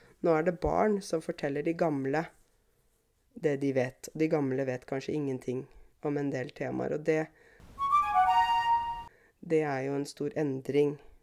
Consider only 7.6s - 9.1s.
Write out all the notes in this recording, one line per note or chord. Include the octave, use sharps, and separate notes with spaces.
C#6
D6
G#5
F#5
A#5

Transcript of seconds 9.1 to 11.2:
det er jo en stor endring